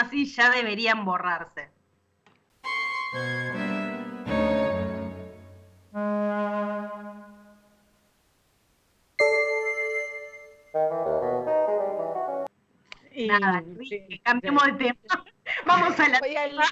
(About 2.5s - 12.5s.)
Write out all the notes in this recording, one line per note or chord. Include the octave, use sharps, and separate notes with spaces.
C6 C#6
B2 C5 G#6
G3 A#3 B3 D4 E5
B3
D2 C#4 D#4 C#5
F#2 A2
G#3
A4 D5 C7
D#3
E3
D#2
B2
D#4
G#3
G3
E3
F#4
C#4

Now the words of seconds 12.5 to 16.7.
Nada, sí, que cambiemos de tema. Vamos a la. Voy al